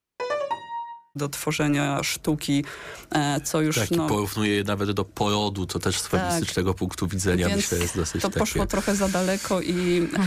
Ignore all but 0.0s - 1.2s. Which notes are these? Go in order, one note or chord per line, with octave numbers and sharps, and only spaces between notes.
B4
D5
C#5
A#5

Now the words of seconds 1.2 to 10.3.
do tworzenia sztuki, co już... Tak, no, porównuje je nawet do porodu, co też z tak. feministycznego tak. punktu widzenia myślę jest dosyć To takie... poszło trochę za daleko i